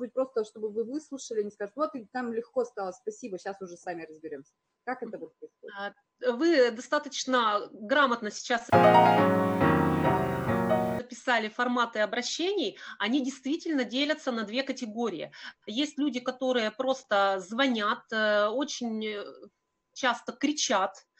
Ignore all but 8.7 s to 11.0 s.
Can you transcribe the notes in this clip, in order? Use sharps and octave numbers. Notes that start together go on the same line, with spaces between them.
A#2 F3 G#3 C4 F5 G#5
D#5 F#5
F#5 A#5
F5 G#5
G#2 F#3 C#4
F2 D#3 F#3 A#3 C#4
C2 C3 F#3 C4 F#5 A#5
A#2 F#3 A#3
D#5 F#5